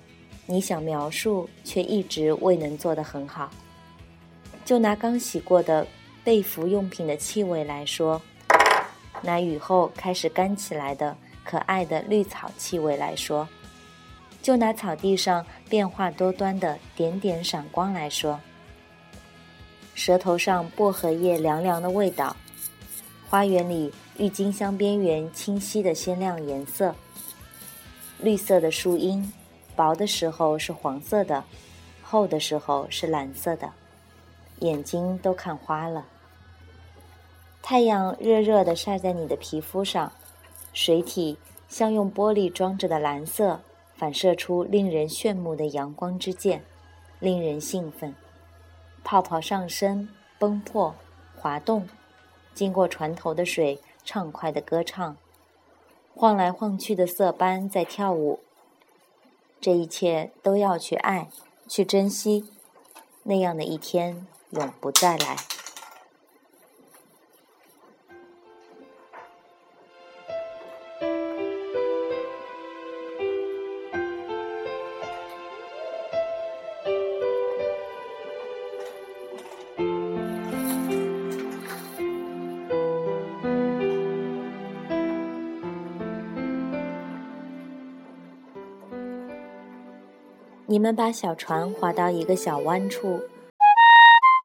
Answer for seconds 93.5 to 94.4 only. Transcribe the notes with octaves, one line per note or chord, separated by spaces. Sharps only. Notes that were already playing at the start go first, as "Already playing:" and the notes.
G#5
A#5
C6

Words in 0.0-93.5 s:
你想描述，却一直未能做得很好。就拿刚洗过的被服用品的气味来说，拿雨后开始干起来的可爱的绿草气味来说，就拿草地上变化多端的点点闪光来说，舌头上薄荷叶凉凉的味道。花园里郁金香边缘清晰的鲜亮颜色，绿色的树荫，薄的时候是黄色的，厚的时候是蓝色的，眼睛都看花了。太阳热热的晒在你的皮肤上，水体像用玻璃装着的蓝色，反射出令人炫目的阳光之箭，令人兴奋。泡泡上升，崩破，滑动。经过船头的水畅快的歌唱，晃来晃去的色斑在跳舞。这一切都要去爱，去珍惜，那样的一天永不再来。你们把小船划到一个小湾处，